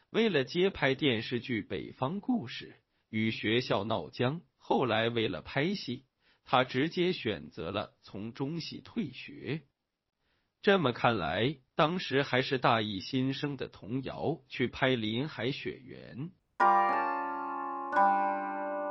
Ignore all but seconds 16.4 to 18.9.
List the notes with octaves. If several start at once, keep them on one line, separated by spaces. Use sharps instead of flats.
G3 F4 A#4 D6
C#4 A5
G3 D4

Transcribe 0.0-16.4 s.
为了接拍电视剧《北方故事》，与学校闹僵。后来为了拍戏，他直接选择了从中戏退学。这么看来，当时还是大一新生的童谣去拍《林海雪原》，